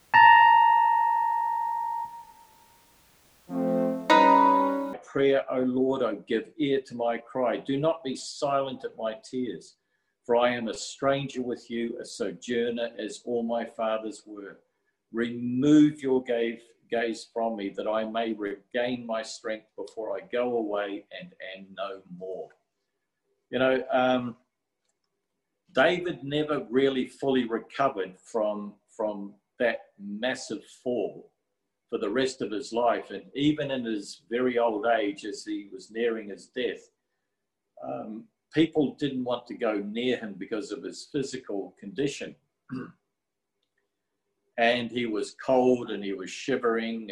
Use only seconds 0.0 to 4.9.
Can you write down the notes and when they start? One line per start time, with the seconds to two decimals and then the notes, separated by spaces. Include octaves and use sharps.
0.14 A5 A#5
3.50 F3 A3 C4
4.10 G3 C#4 D#4 B4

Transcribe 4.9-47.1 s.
prayer, O Lord, O give ear to my cry. Do not be silent at my tears, for I am a stranger with you, a sojourner as all my fathers were. Remove your gaze, gaze from me that I may regain my strength before I go away and am no more. You know, um, David never really fully recovered from, from that massive fall for the rest of his life. And even in his very old age, as he was nearing his death, um, people didn't want to go near him because of his physical condition. and he was cold and he was shivering